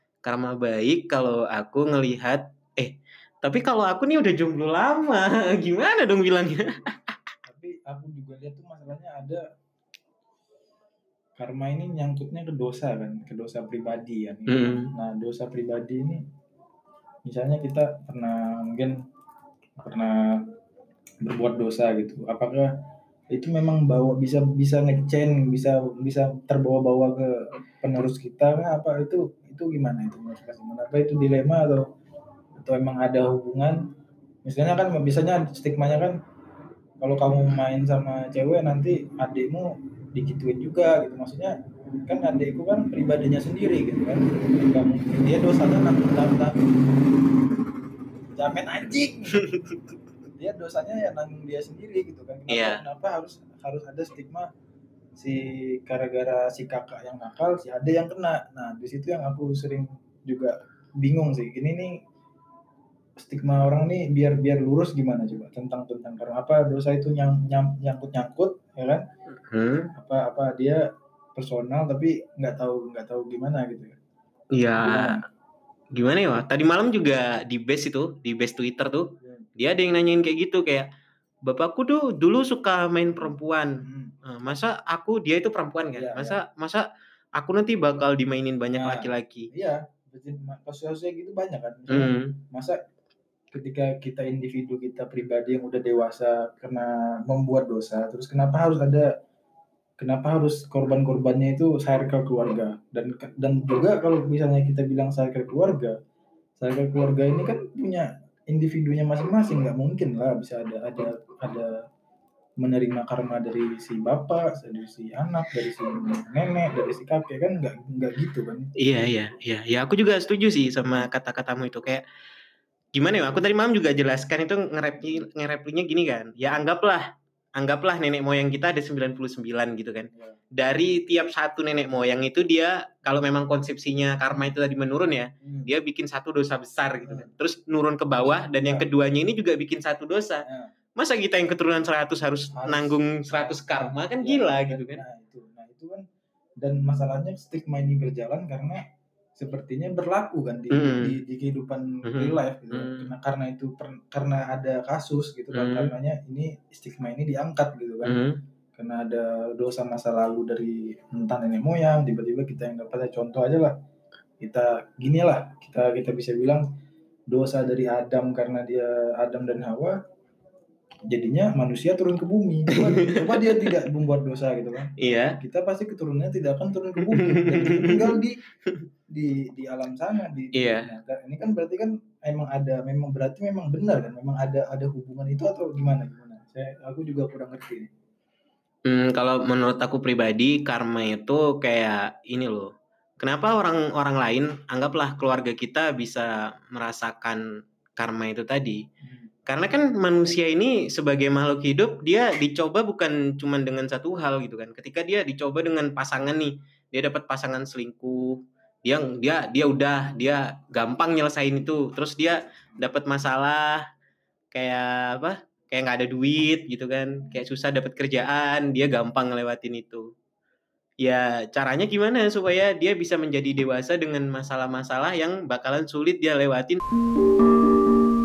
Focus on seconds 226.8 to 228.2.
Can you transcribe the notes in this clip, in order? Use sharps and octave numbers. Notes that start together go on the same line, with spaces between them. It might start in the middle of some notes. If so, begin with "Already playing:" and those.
Already playing: C6
A#3
D4 G4
A#3 D6
D4 G4
A#3